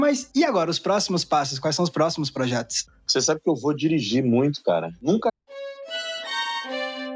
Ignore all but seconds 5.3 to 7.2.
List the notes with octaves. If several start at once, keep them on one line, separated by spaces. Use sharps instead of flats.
C#5
E5 F#6
A#5 C#6 G6 A#6
C4 D5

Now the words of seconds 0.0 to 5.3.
Mas e agora, os próximos passos? Quais são os próximos projetos? Você sabe que eu vou dirigir muito, cara. Nunca